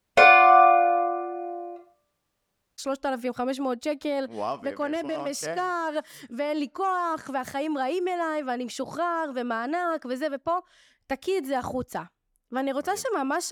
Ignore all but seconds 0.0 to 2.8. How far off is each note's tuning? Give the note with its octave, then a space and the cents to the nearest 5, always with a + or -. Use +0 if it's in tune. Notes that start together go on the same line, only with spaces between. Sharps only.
F4 +0 D5 +0 F#5 +0